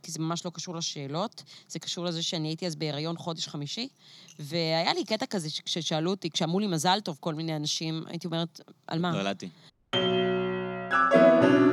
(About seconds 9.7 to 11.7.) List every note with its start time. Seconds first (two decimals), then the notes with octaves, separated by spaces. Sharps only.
9.93 B1 G7
10.91 D6 E6 F#6 G#6
11.11 E3 B3 E4 C#5
11.41 B2 C#4 D4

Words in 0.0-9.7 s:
כי זה ממש לא קשור לשאלות. זה קשור לזה שאני הייתי אז בהיריון חודש חמישי, והיה לי קטע כזה שכששאלו אותי, כשאמרו לי מזל טוב כל מיני אנשים, הייתי אומרת, על מה? לא ילדתי.